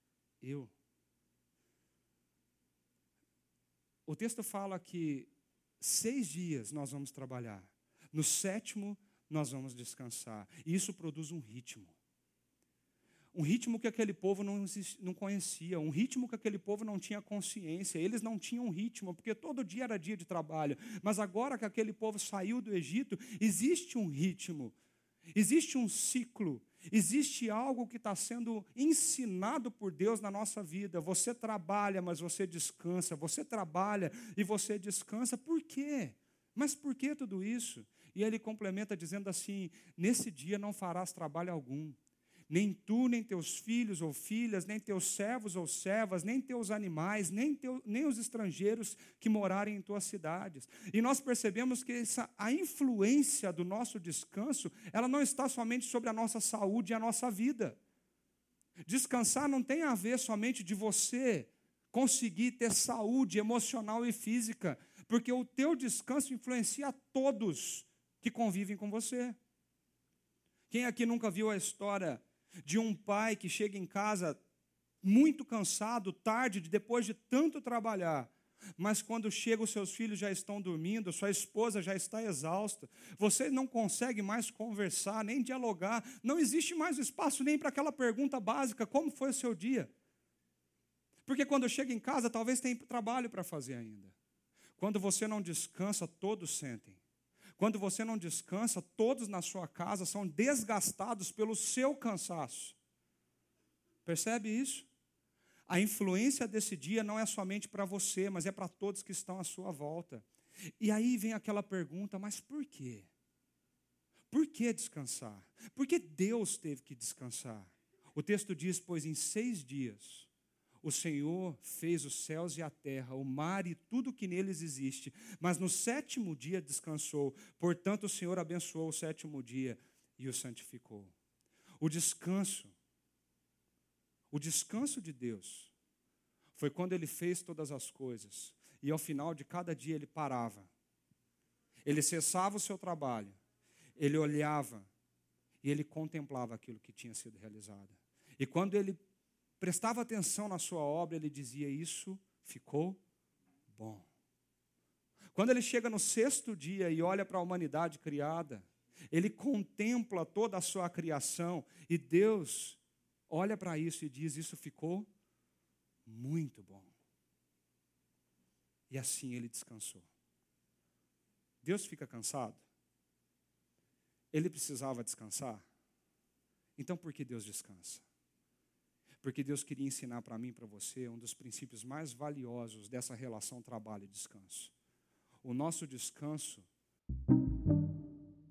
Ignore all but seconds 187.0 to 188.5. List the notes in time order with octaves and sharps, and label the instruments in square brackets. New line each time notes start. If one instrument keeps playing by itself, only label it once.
[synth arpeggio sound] C2
C3 G3 C4 D#4
A1
G2 D#3 G3 D4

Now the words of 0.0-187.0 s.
eu. O texto fala que seis dias nós vamos trabalhar, no sétimo nós vamos descansar. E isso produz um ritmo. Um ritmo que aquele povo não, não conhecia, um ritmo que aquele povo não tinha consciência. Eles não tinham ritmo, porque todo dia era dia de trabalho. Mas agora que aquele povo saiu do Egito, existe um ritmo, existe um ciclo, existe algo que está sendo ensinado por Deus na nossa vida. Você trabalha, mas você descansa. Você trabalha e você descansa. Por quê? Mas por que tudo isso? E ele complementa dizendo assim: Nesse dia não farás trabalho algum, nem tu, nem teus filhos ou filhas, nem teus servos ou servas, nem teus animais, nem, teu, nem os estrangeiros que morarem em tuas cidades. E nós percebemos que essa, a influência do nosso descanso, ela não está somente sobre a nossa saúde e a nossa vida. Descansar não tem a ver somente de você conseguir ter saúde emocional e física, porque o teu descanso influencia todos que convivem com você. Quem aqui nunca viu a história de um pai que chega em casa muito cansado, tarde, depois de tanto trabalhar, mas quando chega, os seus filhos já estão dormindo, sua esposa já está exausta, você não consegue mais conversar, nem dialogar, não existe mais espaço nem para aquela pergunta básica: como foi o seu dia? Porque quando chega em casa, talvez tenha trabalho para fazer ainda. Quando você não descansa, todos sentem. Quando você não descansa, todos na sua casa são desgastados pelo seu cansaço. Percebe isso? A influência desse dia não é somente para você, mas é para todos que estão à sua volta. E aí vem aquela pergunta: mas por quê? Por que descansar? Por que Deus teve que descansar? O texto diz: pois em seis dias o Senhor fez os céus e a terra, o mar e tudo que neles existe, mas no sétimo dia descansou. Portanto, o Senhor abençoou o sétimo dia e o santificou. O descanso, o descanso de Deus, foi quando ele fez todas as coisas e ao final de cada dia ele parava. Ele cessava o seu trabalho, ele olhava e ele contemplava aquilo que tinha sido realizado. E quando ele prestava atenção na sua obra, ele dizia: Isso ficou bom. Quando ele chega no sexto dia e olha para a humanidade criada, ele contempla toda a sua criação e Deus olha para isso e diz: Isso ficou muito bom. E assim ele descansou. Deus fica cansado? Ele precisava descansar? Então por que Deus descansa? Porque Deus queria ensinar para mim e para você um dos princípios mais valiosos dessa relação trabalho e descanso. O nosso descanso